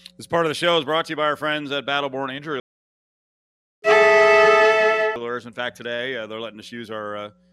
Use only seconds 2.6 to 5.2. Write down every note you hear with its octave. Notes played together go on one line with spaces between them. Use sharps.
G#4 A4 E5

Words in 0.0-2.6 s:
This part of the show is brought to you by our friends at Battleborn Injury